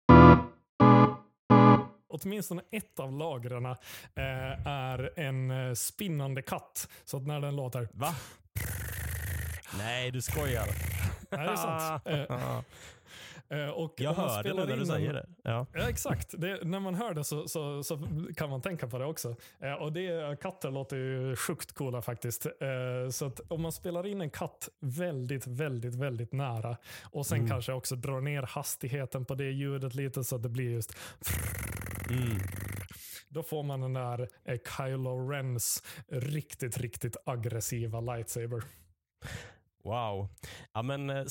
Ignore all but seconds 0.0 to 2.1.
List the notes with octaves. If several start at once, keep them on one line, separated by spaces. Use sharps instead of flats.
E2 B2 B3 D4 F4
B2 G#3 D4
B2 G#3 D4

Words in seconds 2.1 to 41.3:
åtminstone ett av lagren eh, är en spinnande katt. Så att när den låter... Va? Nej, du skojar. Nej, det är sant. Eh, och jag hör det nu när du säger det. Ja, ja exakt. Det, när man hör det så, så, så, kan man tänka på det också. Eh, och det, Katter låter ju sjukt coola faktiskt. Eh, så att om man spelar in en katt väldigt, väldigt, väldigt nära och sen mm. kanske också drar ner hastigheten på det ljudet lite så att det blir just mm. Då får man den där Kylo Rens riktigt, riktigt aggressiva lightsaber. Wow. Ja, men